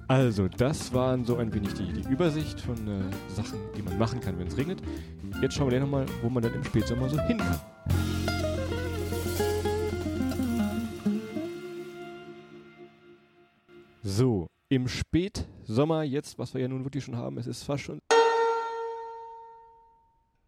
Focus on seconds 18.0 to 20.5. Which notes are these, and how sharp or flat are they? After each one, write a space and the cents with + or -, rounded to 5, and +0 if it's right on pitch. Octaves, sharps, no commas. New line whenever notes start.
A#4 -30